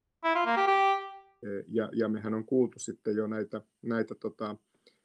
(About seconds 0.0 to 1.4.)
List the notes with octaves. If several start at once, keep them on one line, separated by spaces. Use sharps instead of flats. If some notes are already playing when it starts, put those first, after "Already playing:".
E4
F4
A#3
G4
G4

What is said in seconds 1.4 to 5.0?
Ja, ja mehän on kuultu sitten jo näitä, näitä tota,